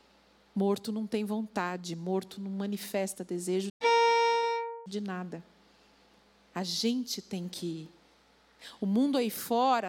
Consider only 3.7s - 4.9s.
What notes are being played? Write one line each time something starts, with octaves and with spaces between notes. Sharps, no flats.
A#4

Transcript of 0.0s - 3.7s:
Morto não tem vontade, morto não manifesta desejo